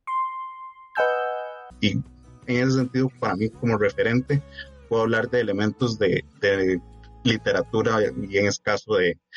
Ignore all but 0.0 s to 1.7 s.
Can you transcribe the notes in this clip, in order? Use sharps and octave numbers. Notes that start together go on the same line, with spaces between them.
C6
B4 D#5 F#5 G#5 E6 G6